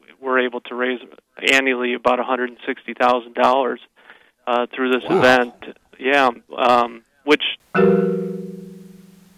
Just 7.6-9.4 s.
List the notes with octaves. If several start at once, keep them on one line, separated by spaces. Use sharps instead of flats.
F3 G3 F#4 G4 A#4 B4